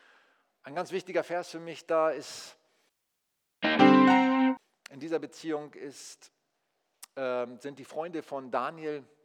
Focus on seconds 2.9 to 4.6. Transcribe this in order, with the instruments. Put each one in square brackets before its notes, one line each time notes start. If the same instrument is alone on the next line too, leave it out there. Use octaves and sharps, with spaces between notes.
[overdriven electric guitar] A#3 D#4
[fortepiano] D3 G3 G4 [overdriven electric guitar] C4
[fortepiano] F#5 A#5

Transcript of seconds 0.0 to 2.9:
Ein ganz wichtiger Vers für mich da ist,